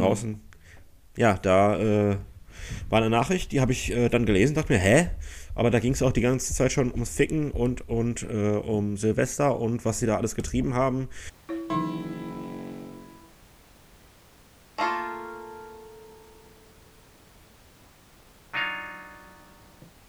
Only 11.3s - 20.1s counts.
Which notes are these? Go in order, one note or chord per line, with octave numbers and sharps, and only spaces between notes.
E4 C#5
F#1 D#3 E3 F#3 D#4 E4
A3 A#3 F4 A4
F#3 D4 D#4 F4 C#5 F5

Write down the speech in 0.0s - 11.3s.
draußen. Mhm. Ja, da äh, war eine Nachricht, die habe ich äh, dann gelesen, dachte mir, hä? Aber da ging es auch die ganze Zeit schon ums Ficken und, und äh, um Silvester und was sie da alles getrieben haben,